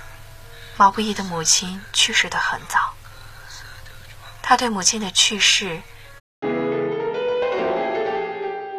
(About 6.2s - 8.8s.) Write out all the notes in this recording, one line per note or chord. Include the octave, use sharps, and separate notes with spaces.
C#3 E3 G#3 B3 G#4
A4
A4
A#4
B4
B4
C5
F#4
F3 A#3 C#4 E4 G4
G#4
A4
G4
G#4
G4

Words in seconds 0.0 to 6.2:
毛不易的母亲去世的很早，他对母亲的去世